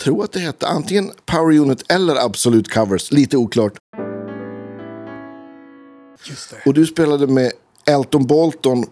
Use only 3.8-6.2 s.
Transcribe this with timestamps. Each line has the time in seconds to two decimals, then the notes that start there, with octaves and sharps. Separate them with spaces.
3.93 A3
3.98 A2 G3 B3 D4
4.28 C#4
4.39 B3
4.79 E4
5.07 C#4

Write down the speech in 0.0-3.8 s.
tror att det hette antingen Power Unit eller Absolute Covers, lite oklart.